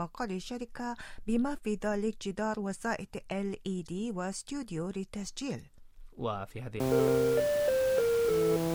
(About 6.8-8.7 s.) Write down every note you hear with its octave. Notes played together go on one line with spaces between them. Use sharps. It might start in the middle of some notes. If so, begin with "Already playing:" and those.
Already playing: C3
A#4
A4
A#4
D5
C5
A#4
E3 A4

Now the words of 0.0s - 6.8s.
مقر الشركة بما في ذلك جدار وسائط LED واستوديو للتسجيل. وفي هذه